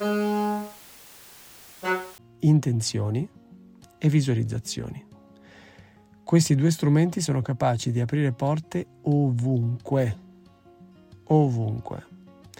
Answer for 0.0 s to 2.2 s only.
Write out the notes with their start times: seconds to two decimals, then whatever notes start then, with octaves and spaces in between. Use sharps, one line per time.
0.01 G#3
1.84 F#3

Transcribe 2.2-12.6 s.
intenzioni e visualizzazioni. Questi due strumenti sono capaci di aprire porte ovunque, ovunque.